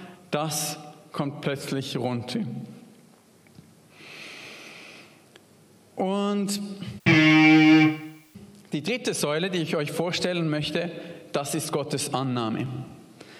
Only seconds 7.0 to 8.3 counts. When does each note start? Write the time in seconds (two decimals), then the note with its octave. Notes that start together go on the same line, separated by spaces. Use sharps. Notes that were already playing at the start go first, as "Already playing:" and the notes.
7.07 E3
7.12 D#3